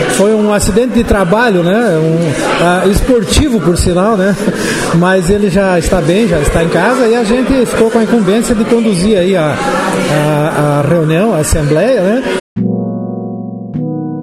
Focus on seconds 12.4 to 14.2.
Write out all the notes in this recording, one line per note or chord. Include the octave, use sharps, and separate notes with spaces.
A#2 F#3 G#3 A#3 B3
D#3 B3